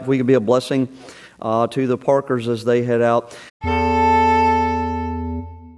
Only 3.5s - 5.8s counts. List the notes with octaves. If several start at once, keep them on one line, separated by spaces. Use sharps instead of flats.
E2 A4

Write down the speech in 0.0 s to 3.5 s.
If we could be a blessing uh, to the Parkers as they head out.